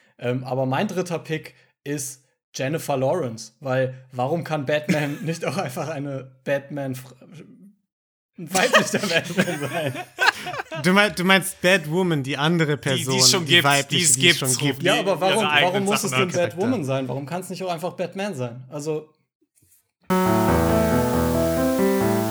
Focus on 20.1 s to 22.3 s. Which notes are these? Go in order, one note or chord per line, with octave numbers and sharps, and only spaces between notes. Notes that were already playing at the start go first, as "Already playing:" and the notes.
Already playing: F#3
A2
E2
A3
B2
E2
E4
C4
G3
A2